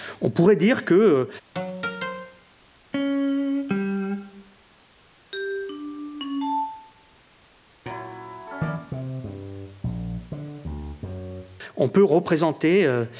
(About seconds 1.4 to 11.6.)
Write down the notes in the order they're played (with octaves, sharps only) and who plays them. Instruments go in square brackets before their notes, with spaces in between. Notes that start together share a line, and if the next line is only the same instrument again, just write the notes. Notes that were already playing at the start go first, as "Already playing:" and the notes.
[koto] F#3
A#4
C5
[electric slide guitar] C#4
G3
[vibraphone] G4
D4
C#4
A5
[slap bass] A#2 [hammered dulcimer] F#3 E4
[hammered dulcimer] C#4 A4
[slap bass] D#3 F3 A#3 [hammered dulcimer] D5
[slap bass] C3
G2
A#1
D3
D2
F#2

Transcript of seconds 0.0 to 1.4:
on pourrait dire que euh,